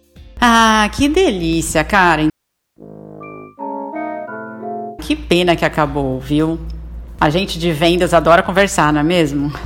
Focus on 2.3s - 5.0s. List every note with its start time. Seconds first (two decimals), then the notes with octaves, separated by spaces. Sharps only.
2.78 G#1
3.21 D6 D7
3.59 G#3 A3 C#4 A5 A#5
3.92 B1 A3 D#4 E5 F5 C#7
4.27 A2 C3 A3 B5 F6 F#6
4.58 F#4 G#4 F5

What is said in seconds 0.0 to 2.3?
Ah, que delícia, Karen.